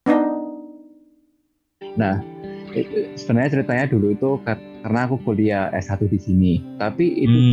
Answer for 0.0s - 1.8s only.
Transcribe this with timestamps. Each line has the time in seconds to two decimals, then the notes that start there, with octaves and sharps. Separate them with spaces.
0.06 B3 D4 D#4 D#5